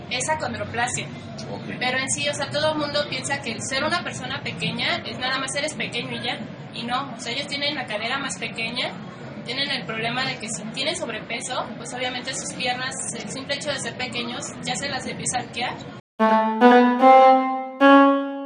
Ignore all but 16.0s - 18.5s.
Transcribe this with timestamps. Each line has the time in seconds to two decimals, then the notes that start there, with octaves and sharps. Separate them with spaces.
16.20 A3
16.61 B3
17.01 C4
17.81 C#4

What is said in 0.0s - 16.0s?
Es acondroplasia. Okay. Pero en sí, o sea, todo el mundo piensa que ser una persona pequeña es nada más eres pequeño y ya. Y no, o sea, ellos tienen la cadera más pequeña, tienen el problema de que si tienen sobrepeso, pues obviamente sus piernas, el simple hecho de ser pequeños, ya se las empieza a arquear.